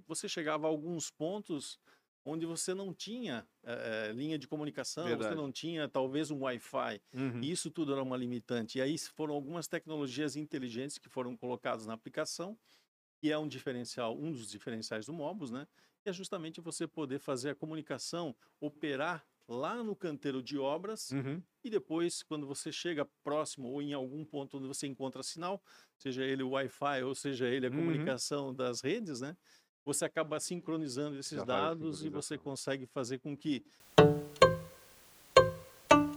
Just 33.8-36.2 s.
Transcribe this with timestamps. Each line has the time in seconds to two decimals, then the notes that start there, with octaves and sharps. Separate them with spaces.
33.98 D3
34.42 C5
35.37 C5
35.91 D4